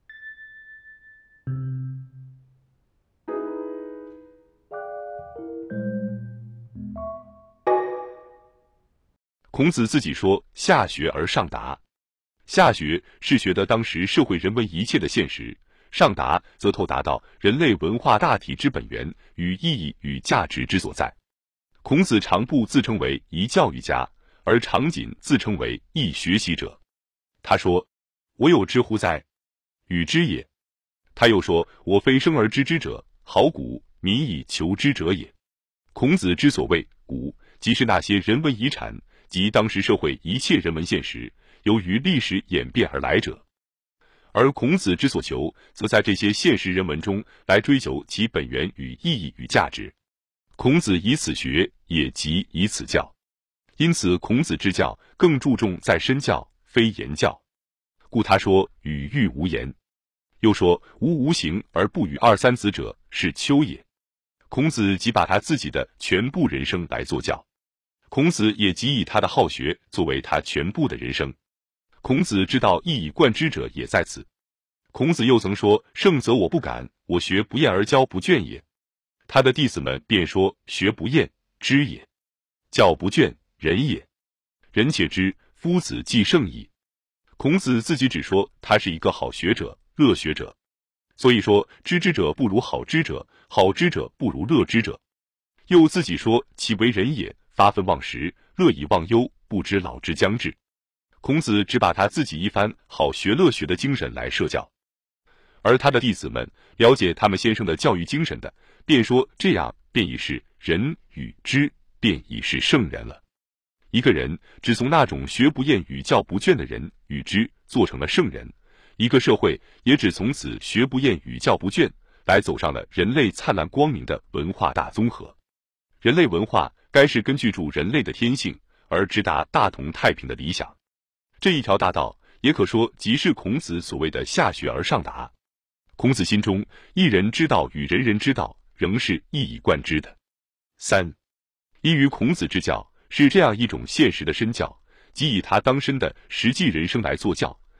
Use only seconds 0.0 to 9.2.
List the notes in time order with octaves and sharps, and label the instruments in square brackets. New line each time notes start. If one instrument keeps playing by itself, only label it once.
[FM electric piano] A6
C3
[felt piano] D#4 E4 G#4 B4
[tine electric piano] G#4 D5 F5 G5 D6 F#6
E4 A#4
A#2 G3 G#3 C5 G6
A#2
D2 G#3 B3
E5 C#6
[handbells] F#4 B4 D#5 G#5 D6 A#6